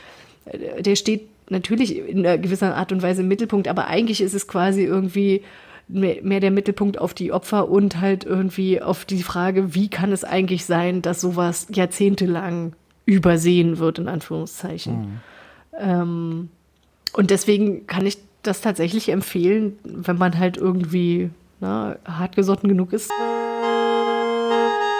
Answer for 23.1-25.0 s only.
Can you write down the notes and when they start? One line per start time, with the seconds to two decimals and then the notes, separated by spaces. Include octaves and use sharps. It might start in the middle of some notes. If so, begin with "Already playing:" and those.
Already playing: G#4 A#5
23.19 A#3
23.62 G#4 C6
24.06 A#3
24.50 G#4 A#5
24.80 A#5